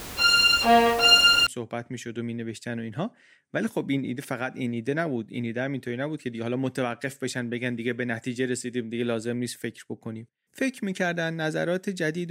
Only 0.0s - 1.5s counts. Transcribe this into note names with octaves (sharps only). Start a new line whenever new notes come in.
F6
A#3
F6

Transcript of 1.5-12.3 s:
صحبت می‌شد و می نوشتن و اینها. ولی خب این ایده فقط این ایده نبود. این ایده هم اینطوری نبود که دیگه حالا متوقف بشن بگن دیگه به نتیجه رسیدیم دیگه لازم نیست فکر بکنیم. فکر می‌کردن نظرات جدید